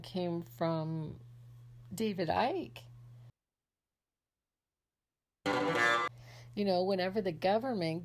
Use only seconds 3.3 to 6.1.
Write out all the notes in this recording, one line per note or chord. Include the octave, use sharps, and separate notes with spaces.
G2
B2
G2
E3
A#2